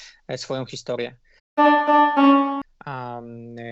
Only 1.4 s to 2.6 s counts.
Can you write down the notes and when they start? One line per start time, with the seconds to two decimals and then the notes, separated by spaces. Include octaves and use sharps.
1.58 D4
1.87 D4
2.17 C#4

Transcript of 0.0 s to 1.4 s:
e, swoją historię.